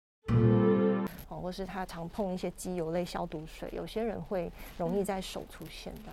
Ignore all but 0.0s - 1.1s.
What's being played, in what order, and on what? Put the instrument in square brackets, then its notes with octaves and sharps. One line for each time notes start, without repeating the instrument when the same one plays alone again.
[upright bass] A#2 [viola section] G3 C4 F4 A4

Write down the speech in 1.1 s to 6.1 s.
哦，或是他。常碰一些机油类消毒水，有些人会容易在手出现的。